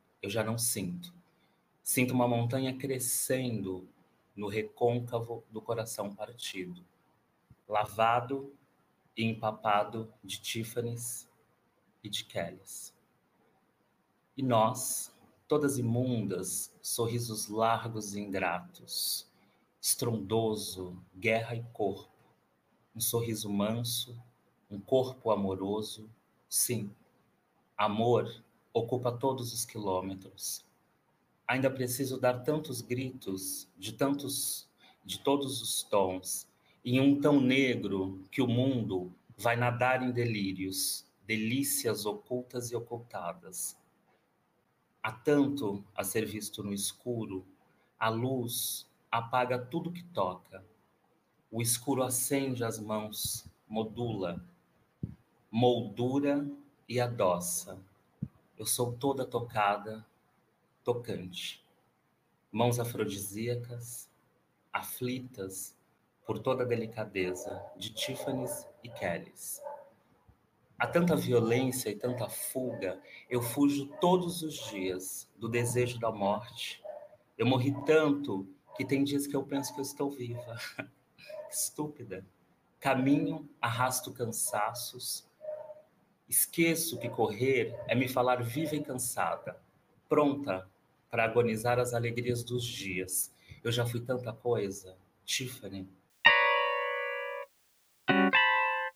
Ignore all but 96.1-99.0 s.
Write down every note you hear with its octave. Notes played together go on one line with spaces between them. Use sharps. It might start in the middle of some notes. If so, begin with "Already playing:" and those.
B4 C#5 D5 A#5
G3 C#4 F#4
C5 A5 B5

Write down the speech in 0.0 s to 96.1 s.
eu já não sinto. Sinto uma montanha crescendo no recôncavo do coração partido, lavado e empapado de Tiffany's e de Kellys. E nós, todas imundas, sorrisos largos e ingratos, estrondoso, guerra e corpo, um sorriso manso, um corpo amoroso, sim, amor ocupa todos os quilômetros. Ainda preciso dar tantos gritos, de tantos, de todos os tons, em um tão negro que o mundo vai nadar em delírios, delícias ocultas e ocultadas. Há tanto a ser visto no escuro, a luz apaga tudo que toca. O escuro acende as mãos, modula, moldura e adoça. Eu sou toda tocada, tocante. Mãos afrodisíacas, aflitas por toda a delicadeza de Tiffany's e Kellys. Há tanta violência e tanta fuga, eu fujo todos os dias do desejo da morte. Eu morri tanto que tem dias que eu penso que eu estou viva. Estúpida. Caminho, arrasto cansaços. Esqueço que correr é me falar viva e cansada, pronta para agonizar as alegrias dos dias. Eu já fui tanta coisa, Tiffany